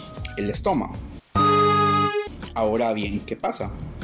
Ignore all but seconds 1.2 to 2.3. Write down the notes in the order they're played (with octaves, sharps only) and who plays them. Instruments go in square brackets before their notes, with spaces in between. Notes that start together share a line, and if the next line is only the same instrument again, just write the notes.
[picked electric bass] G2 D3 [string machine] G#4 [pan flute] D#6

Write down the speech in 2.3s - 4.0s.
Ahora bien, ¿qué pasa?